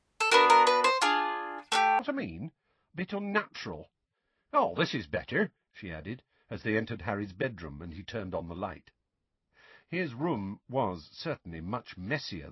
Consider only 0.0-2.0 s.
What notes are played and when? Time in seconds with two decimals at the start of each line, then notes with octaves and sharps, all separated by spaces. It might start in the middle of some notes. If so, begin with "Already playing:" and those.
0.20 A4
0.31 B3 D4 F#4 A#4
0.50 A#4
0.67 B4
0.84 C5
1.02 D4 F4 G#4
1.72 A3 D4 G4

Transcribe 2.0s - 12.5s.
what I mean? A bit unnatural. Oh, this is better, she added, as they entered Harry's bedroom and he turned on the light. His room was certainly much messier